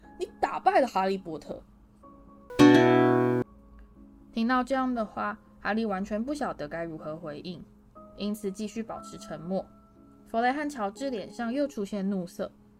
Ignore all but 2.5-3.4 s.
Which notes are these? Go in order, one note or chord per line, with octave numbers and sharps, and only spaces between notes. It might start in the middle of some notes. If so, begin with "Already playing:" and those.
Already playing: B4
B2 D4 F#4
E4